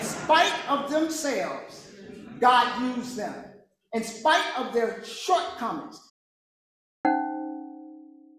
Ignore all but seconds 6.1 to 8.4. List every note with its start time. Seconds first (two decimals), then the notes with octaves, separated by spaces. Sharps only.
7.05 C#4 D#4 C5 F#5